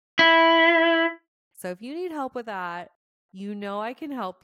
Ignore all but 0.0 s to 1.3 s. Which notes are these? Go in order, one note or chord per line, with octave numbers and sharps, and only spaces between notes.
E4